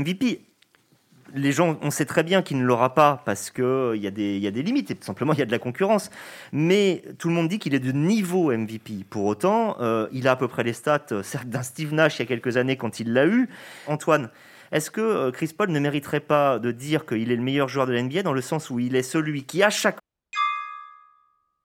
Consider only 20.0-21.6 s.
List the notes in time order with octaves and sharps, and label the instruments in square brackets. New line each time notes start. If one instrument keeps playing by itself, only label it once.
[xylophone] D6 D#6 G#6 C7 D#7